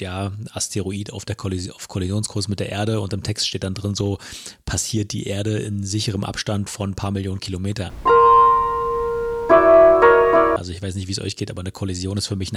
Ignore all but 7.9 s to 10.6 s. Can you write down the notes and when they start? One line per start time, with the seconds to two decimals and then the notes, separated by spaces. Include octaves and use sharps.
8.05 A#4 A#5 C6
9.49 E4 F#4 D5 E5
10.02 A#4 C#5 D#5
10.33 E4 D5